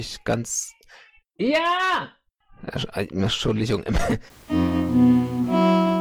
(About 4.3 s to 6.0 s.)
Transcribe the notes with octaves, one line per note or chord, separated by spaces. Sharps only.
F2 D#4
B2 B3
F#3 E4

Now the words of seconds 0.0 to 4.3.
ich, ganz. Ja! Äh, Entschuldigung.